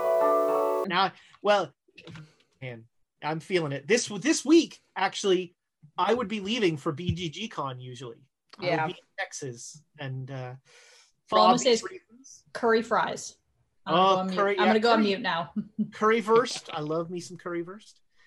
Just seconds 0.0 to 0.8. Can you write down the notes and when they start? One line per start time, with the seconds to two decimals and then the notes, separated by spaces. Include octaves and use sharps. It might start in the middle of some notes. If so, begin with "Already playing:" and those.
Already playing: F#3 A3 B4 D5
0.20 D4 A4
0.48 F#3 A4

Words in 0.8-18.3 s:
Now, well, man, I'm feeling it. This this week, actually, I would be leaving for BGG Con usually. I would Yeah. be in Texas, and uh, for Well, obvious reasons, Curry fries. I'm Oh, gonna go on mute. curry- I'm gonna go on mute now. currywurst. I love me some currywurst.